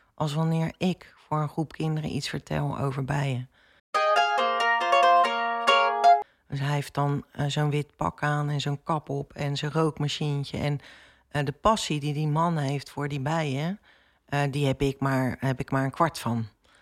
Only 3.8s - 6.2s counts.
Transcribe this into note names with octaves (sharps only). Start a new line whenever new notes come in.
G#4 D#5 G5
F5 G#5
A#3 C5
A#4
F4 C5
C#5
C5
A#3 A#4 C#5
G#4 A#4 C#5
F5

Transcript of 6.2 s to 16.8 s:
Dus hij heeft dan uh, zo'n wit pak aan en zo'n kap op en zijn rookmachientje. En uh, de passie die die man heeft voor die bijen, uh, die heb ik, maar, heb ik maar een kwart van.